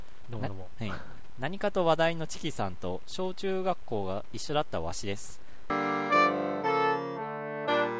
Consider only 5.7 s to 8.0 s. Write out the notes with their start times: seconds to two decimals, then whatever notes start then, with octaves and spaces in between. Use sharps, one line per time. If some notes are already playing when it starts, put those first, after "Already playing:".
Already playing: D3 G3 A#3
6.11 G2 D3 F3 A3 D5
6.63 C#3 F3 A#3 A4
7.16 D3 A3
7.67 A#2 G3 D4